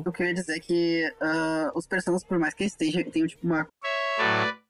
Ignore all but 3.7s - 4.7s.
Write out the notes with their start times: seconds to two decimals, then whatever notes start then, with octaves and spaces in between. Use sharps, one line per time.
3.83 C#5 E5
4.18 A2 F#3 A3 B4 D5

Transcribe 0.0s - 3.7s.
Eu queria dizer que ah, os personagens, por mais que eles estejam, tenham, tipo, uma,